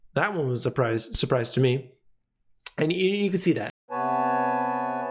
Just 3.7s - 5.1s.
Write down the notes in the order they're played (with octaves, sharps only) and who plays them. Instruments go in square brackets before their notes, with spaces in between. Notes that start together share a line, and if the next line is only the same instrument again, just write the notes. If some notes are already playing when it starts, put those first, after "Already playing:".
[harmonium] C3 B3 B4 C#5 G#5 A5